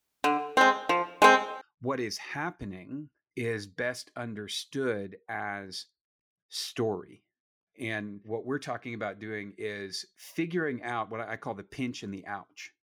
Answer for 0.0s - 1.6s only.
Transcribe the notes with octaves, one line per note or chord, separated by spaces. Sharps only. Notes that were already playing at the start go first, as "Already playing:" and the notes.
D3
G#3 C4
F3
G#3 C4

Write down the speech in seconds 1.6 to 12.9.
what is happening is best understood as story. And what we're talking about doing is figuring out what I call the pinch and the ouch,